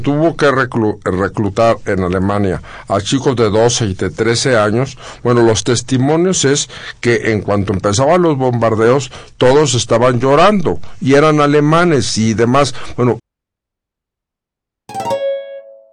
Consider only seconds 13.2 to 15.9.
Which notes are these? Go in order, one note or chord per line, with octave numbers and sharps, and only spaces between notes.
G#5
G5
E5
A#5
C#5